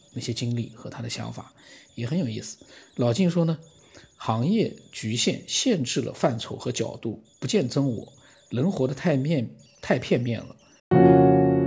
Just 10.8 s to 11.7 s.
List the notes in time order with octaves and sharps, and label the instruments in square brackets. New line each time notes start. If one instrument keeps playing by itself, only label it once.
[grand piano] F2 C#3 F3 A#3 C#4 F#4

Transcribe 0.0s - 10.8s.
那些经历和他的想法，也很有意思。老晋说呢，行业局限限制了范畴和角度，不见真我，人活得太面太片面了，